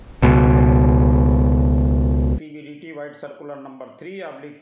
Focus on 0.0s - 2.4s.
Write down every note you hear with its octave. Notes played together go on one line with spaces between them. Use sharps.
C#2 B2